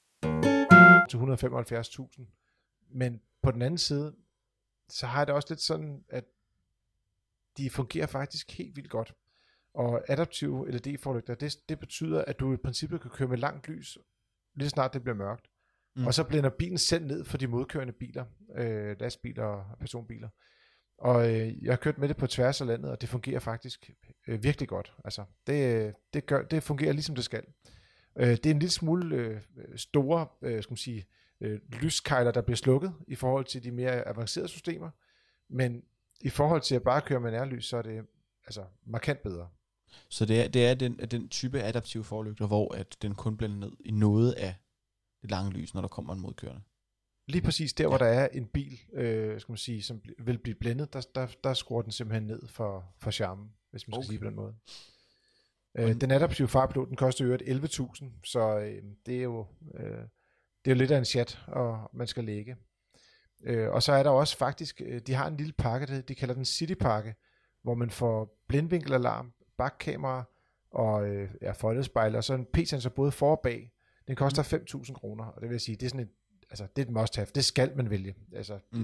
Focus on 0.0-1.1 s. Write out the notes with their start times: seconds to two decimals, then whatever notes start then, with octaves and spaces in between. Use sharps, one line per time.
0.23 D#2
0.43 C#4 A4
0.71 F3 F#3 A3 F5